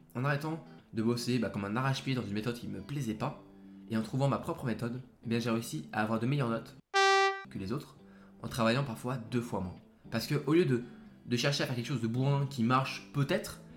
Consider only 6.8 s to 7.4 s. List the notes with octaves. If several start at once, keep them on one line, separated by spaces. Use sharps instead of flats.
G4